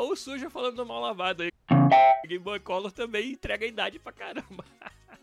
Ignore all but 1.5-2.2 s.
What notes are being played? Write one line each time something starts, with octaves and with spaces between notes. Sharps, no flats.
E2 C#3
E5 G5